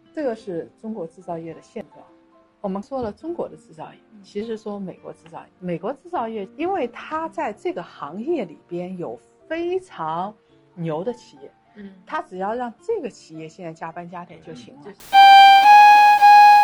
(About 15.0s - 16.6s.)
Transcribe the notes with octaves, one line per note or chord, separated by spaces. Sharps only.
G5
G#5
G#5